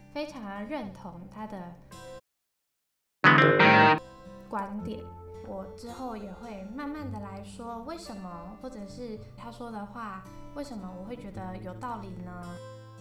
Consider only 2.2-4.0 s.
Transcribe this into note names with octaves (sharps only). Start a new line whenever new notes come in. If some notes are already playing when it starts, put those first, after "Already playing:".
D3 E3 F#3 G#3 B3
G#1 C4
A2 D#3 G3